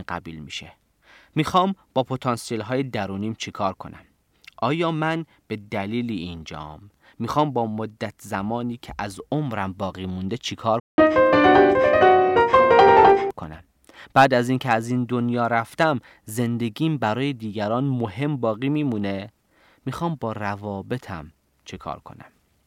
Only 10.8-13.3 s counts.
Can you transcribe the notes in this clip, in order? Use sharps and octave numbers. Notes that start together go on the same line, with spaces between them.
D#4 D#5
C5
D4 D5
F#4 F#5
G4 G5
C5
D5
D#5
F#4 F#5
A#4 A#5
C5 C6
A#4 A#5
G4 G5
A#4 A#5
A4 A5
G4 G5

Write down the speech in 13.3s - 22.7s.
کنم؟ بعد از اینکه از این دنیا رفتم زندگیم برای دیگران مهم باقی میمونه. می‌خوام با روابطم چیکار کنم؟